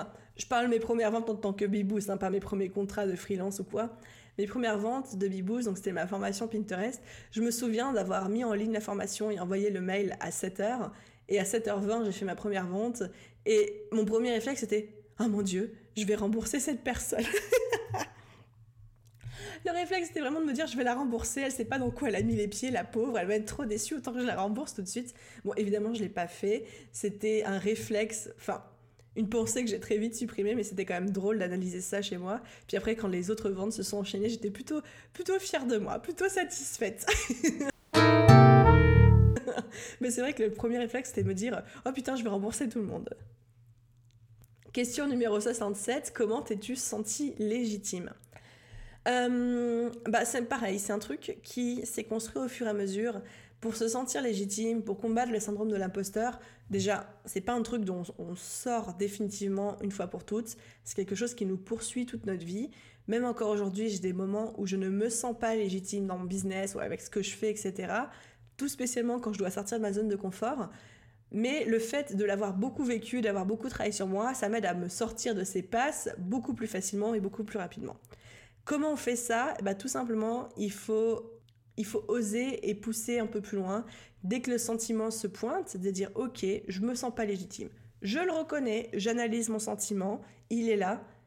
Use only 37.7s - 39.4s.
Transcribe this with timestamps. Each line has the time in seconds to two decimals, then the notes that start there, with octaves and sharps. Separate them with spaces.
37.94 A2 D#4 E4 A#4
38.28 C3 A#3 G4 A4
38.64 D#1 D#3 A#4
38.95 D1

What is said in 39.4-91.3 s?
mais c'est vrai que le premier réflexe, c'était de me dire, oh putain, je vais rembourser tout le monde. Question numéro 67, comment t'es-tu senti légitime? Euh, bah c'est pareil, c'est un truc qui s'est construit au fur et à mesure pour se sentir légitime, pour combattre le syndrome de l'imposteur. Déjà, c'est pas un truc dont on sort définitivement une fois pour toutes. C'est quelque chose qui nous poursuit toute notre vie. Même encore aujourd'hui, j'ai des moments où je ne me sens pas légitime dans mon business ou avec ce que je fais, etc. Tout spécialement quand je dois sortir de ma zone de confort. Mais le fait de l'avoir beaucoup vécu, d'avoir beaucoup travaillé sur moi, ça m'aide à me sortir de ces passes beaucoup plus facilement et beaucoup plus rapidement. Comment on fait ça? Bah, Tout simplement, il faut, oser et pousser un peu plus loin. Dès que le sentiment se pointe, c'est de dire ok, je me sens pas légitime. Je le reconnais, j'analyse mon sentiment, il est là,